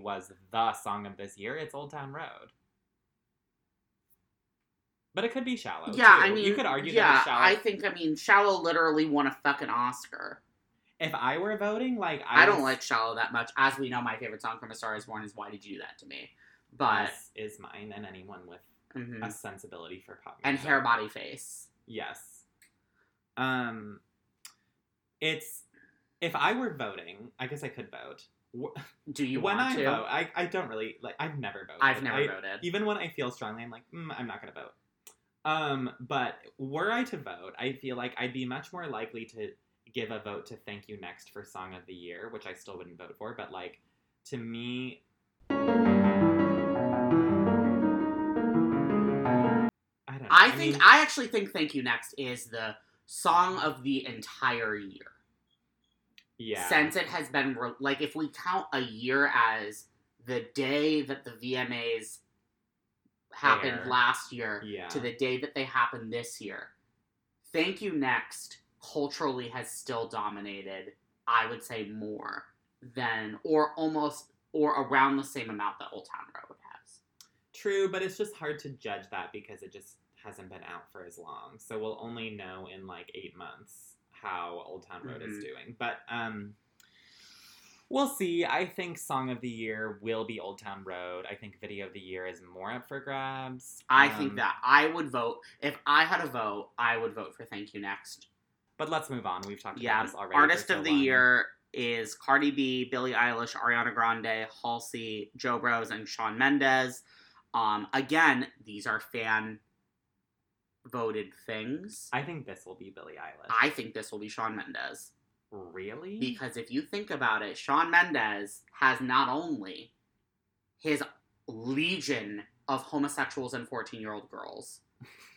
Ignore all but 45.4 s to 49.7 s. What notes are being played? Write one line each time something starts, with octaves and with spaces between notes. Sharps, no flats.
C#4
A#3
G2
G2
E3
C#4
C#4
B2
B2
E3
G2
A#3
C#4
D#4
D#4
D#4
A#3
E3
C#3
G#3
C#3
B2
A#3